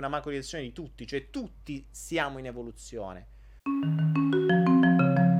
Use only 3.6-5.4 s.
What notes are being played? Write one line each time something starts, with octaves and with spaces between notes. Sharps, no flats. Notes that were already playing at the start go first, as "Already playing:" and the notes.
C#4
D#3
D#3
C#4
F#4
F3
C4
F3
C#3
F3